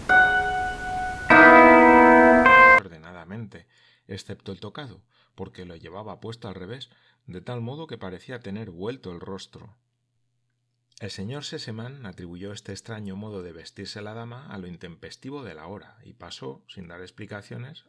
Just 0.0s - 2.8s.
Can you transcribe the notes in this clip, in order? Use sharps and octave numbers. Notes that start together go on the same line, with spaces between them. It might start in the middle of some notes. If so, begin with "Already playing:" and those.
F#5
A#3 B3 D#4 E4
C5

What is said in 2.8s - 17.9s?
ordenadamente, excepto el tocado, porque lo llevaba puesto al revés, de tal modo que parecía tener vuelto el rostro. El señor Sesemann atribuyó este extraño modo de vestirse la dama a lo intempestivo de la hora y pasó, sin dar explicaciones,